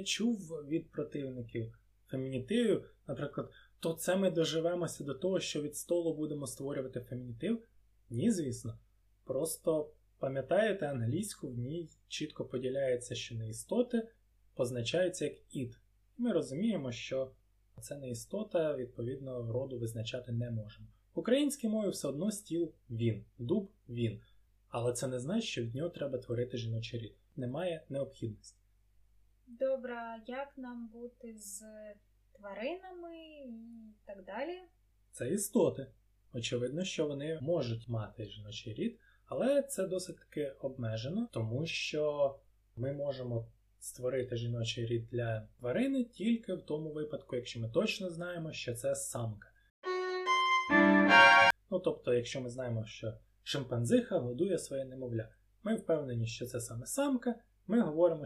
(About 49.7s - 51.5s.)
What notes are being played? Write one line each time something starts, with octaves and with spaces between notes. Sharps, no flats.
F#4
C6
G3 D4 E4
C#5 F5 G5 A#5 F6 G#6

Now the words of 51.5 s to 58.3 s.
Ну тобто, якщо ми знаємо, що шимпанзиха годує своє немовля. Ми впевнені, що це саме самка, ми говоримо,